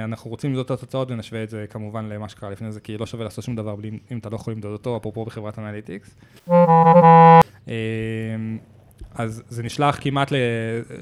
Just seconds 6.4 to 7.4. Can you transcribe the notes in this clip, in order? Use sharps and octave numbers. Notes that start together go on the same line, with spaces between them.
F3
E3
E3
F3
E3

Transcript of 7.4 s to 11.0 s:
אה, אז זה נשלח כמעט ל...